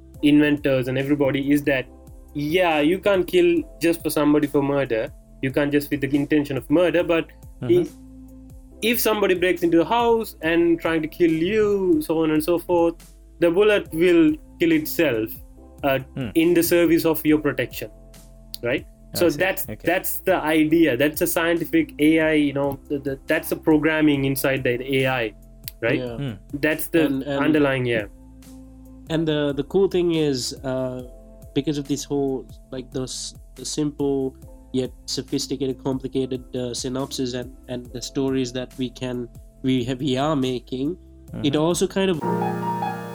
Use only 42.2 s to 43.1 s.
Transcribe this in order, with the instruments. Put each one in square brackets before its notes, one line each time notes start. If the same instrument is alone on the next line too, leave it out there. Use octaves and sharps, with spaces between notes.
[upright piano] A#2 F3 G#3 A#5
G#5
A#5
G#5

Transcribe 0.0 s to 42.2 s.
inventors and everybody is that yeah, you can't kill just for somebody for murder. You can't just with the intention of murder, but i- if somebody breaks into the house and trying to kill you, so on and so forth, the bullet will kill itself uh, Hmm. in the service of your protection, right? I So see. that's Okay. that's the idea. That's a scientific AI. You know, the, the, that's the programming inside the AI, right? Yeah. Hmm. That's the And- and- underlying. Yeah, and the the cool thing is uh, because of this whole like those the simple yet sophisticated complicated uh, synopsis and and the stories that we can we have we are making it also kind of